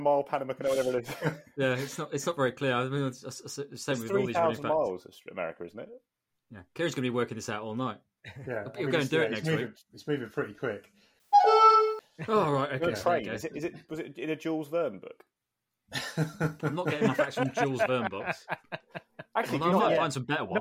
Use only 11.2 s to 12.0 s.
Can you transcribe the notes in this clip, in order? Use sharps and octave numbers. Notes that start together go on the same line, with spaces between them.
G#5
F#5
A4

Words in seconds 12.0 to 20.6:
Oh right, okay. a train. okay. Is, it, is it? Was it in a Jules Verne book? I'm not getting my facts from Jules Verne books. Actually, Although I do you might know find some better ones.